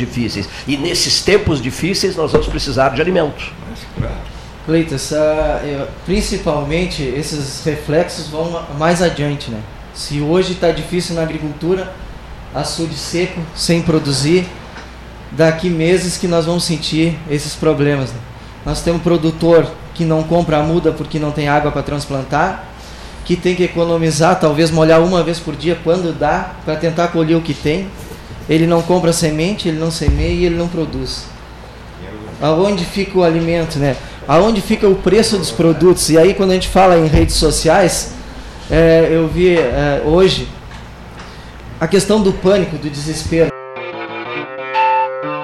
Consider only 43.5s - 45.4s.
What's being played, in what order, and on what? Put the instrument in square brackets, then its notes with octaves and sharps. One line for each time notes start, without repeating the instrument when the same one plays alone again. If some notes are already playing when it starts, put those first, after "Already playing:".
Already playing: [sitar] C3
A#2
A2
A2
A#2
D3
C3
C3
[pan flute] A5
[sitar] D3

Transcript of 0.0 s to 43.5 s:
difíceis. E nesses tempos difíceis nós vamos precisar de alimento. Cleiton, essa, é, principalmente esses reflexos vão mais adiante, né? Se hoje está difícil na agricultura, açude seco, sem produzir, daqui meses que nós vamos sentir esses problemas. né? Nós temos um produtor que não compra a muda porque não tem água para transplantar, que tem que economizar, talvez molhar uma vez por dia quando dá, para tentar colher o que tem. Ele não compra semente, ele não semeia e ele não produz. Aonde fica o alimento, né? Aonde fica o preço dos produtos? E aí quando a gente fala em redes sociais, é, eu vi é, hoje a questão do pânico, do desespero.